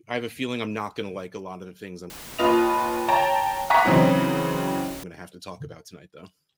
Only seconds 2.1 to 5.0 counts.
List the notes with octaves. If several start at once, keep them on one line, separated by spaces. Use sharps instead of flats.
D#2 F4 B4 D#5 F7
C#5 G5 A5 A#5
F#5 G#5 A#5 C#6 B6
C#3 E3 F#3 C4 D#4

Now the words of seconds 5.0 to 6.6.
going to have to talk about tonight, though.